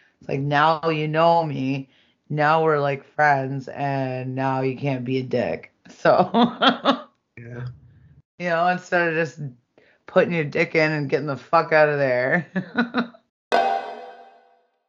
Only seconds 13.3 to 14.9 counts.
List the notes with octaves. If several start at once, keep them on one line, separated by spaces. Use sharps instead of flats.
B4 F5 G5